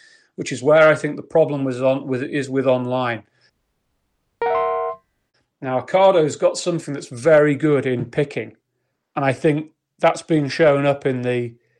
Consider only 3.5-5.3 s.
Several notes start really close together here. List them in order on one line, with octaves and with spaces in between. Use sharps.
A#4 F#5 E5 C6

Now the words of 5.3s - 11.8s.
Now, Ocado's got something that's very good in picking, and I think that's been shown up in the